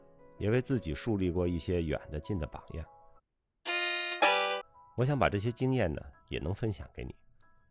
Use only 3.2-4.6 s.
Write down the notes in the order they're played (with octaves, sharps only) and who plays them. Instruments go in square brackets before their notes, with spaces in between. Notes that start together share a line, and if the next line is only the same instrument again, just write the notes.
[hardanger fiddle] F4 D#5
[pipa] G3 D5 G#5 [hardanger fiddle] G4 B4